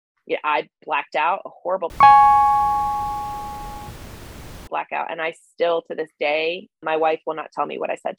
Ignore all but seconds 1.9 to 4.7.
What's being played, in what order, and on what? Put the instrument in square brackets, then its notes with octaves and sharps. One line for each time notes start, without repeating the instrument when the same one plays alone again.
[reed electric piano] G#5 C#6